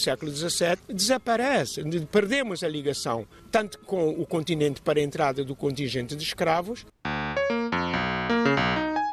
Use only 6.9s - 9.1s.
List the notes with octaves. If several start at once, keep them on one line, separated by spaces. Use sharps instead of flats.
D2
C#5
A#3
F2
B1
A#3
C#3
B1
D#4
G#5